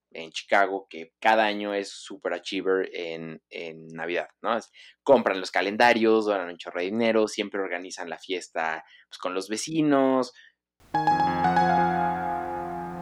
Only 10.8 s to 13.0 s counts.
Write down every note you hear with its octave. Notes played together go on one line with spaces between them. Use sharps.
D#3 G#5
G#5
F2
G#5
F2
F3 F#5
F3 G#5
F5
F3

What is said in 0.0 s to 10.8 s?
en Chicago que cada año es super achiever en, Navidad, ¿no? Compran los calendarios, donan un chorro de dinero, siempre organizan la fiesta pues, con los vecinos,